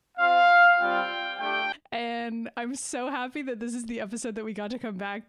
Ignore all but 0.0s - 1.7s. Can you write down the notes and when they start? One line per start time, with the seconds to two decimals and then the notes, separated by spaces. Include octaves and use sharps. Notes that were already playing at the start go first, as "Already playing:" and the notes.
0.18 C4 F4 F5
0.79 G3 C4 F4 G5
1.39 A3 D4 G4 G5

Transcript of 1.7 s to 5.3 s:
And I'm so happy that this is the episode that we got to come back